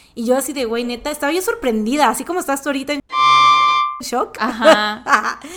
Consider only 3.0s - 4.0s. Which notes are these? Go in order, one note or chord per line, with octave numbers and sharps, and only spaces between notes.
C6 D6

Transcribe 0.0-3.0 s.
Y yo así de, güey, neta, estaba yo sorprendida, así como estás tú ahorita en